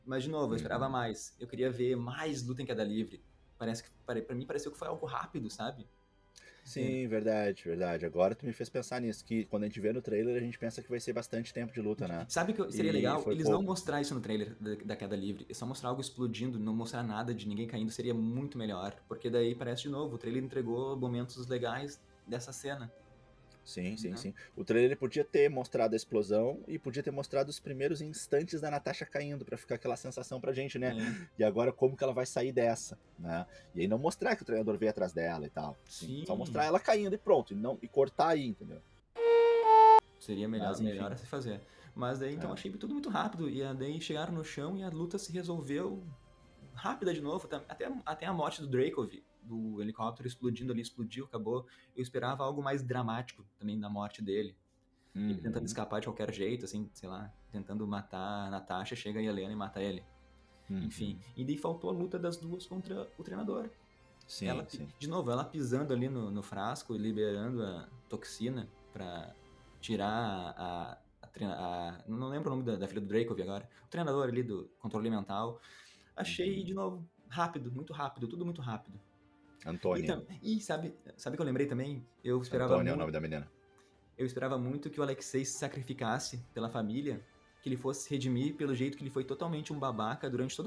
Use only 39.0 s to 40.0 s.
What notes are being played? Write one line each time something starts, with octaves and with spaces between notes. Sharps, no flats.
A#4
A4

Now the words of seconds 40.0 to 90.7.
Seria melhor, Mas, enfim. melhor a se fazer. Mas daí então É. achei tudo muito rápido. E daí chegaram no chão e a luta se resolveu rápida de novo. Até, até a morte do Dracov, do helicóptero explodindo ali, explodiu, acabou. Eu esperava algo mais dramático também da morte dele. Ele tentando Uhum, escapar de qualquer jeito, assim, sei lá, tentando matar a Natasha, chega a Helena e mata ele. uhum. Enfim. E daí faltou a luta das duas contra o treinador. Sim, ela, sim. De novo, ela pisando ali no, no frasco e liberando a toxina pra tirar a. a, a- não lembro o nome da, da filha do Dracov agora. O treinador ali do controle mental. Achei, Uhum. de novo, rápido, muito rápido, tudo muito rápido. E, Antônia. tam- e sabe, sabe o que eu lembrei também? Eu esperava, Antônia é o muito, nome da menina. eu esperava muito que o Alexei se sacrificasse pela família, que ele fosse se redimir pelo jeito que ele foi totalmente um babaca durante todo